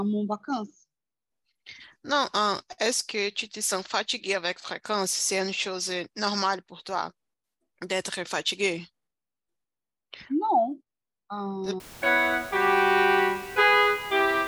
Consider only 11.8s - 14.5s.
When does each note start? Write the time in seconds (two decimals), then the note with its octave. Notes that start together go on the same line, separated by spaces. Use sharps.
12.03 B3 E4 B4 C#5 F#5
12.52 G3 F#4 G4
13.56 G#4 B4
14.11 C4 E4 G4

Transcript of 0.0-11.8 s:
mon vacances? Non, hein, est-ce que tu te sens fatigué avec fréquence? C'est une chose normale pour toi d'être fatigué? Non. Euh,